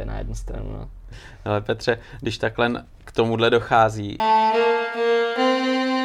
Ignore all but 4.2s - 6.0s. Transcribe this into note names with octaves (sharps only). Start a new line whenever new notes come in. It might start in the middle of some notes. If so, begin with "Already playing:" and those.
Already playing: A3
A#3
A#3
C4